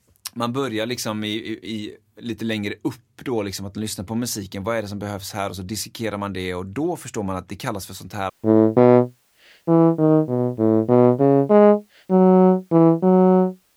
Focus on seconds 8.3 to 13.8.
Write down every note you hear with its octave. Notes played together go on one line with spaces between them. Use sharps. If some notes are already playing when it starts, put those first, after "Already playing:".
A2
B2
E3
D#3
B2
A2
B2
C#3
G#3
F#3
E3
F#3